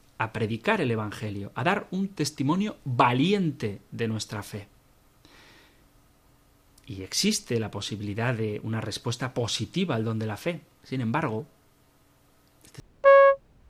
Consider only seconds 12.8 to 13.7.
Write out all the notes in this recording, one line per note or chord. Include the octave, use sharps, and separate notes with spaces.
C#5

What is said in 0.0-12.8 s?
a predicar el Evangelio, a dar un testimonio valiente de nuestra fe y existe la posibilidad de una respuesta positiva al don de la fe. Sin embargo, este